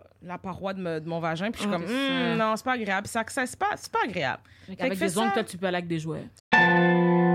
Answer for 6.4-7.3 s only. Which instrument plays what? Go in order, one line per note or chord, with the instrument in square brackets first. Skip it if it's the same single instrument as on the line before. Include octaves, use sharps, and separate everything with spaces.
[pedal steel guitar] F3 B3 A5